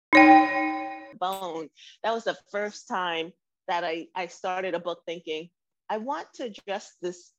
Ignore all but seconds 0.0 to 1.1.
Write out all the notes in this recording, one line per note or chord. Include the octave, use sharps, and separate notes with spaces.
D#4 C#5 G5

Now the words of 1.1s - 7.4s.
Bone, that was the first time that I, I started a book thinking, I want to address this